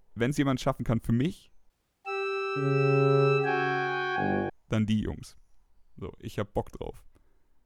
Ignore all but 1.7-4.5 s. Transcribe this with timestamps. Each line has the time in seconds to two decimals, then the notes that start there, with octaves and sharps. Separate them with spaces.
2.06 G4 E6
2.56 C#3
3.44 F#4 G5 G#5
4.17 G1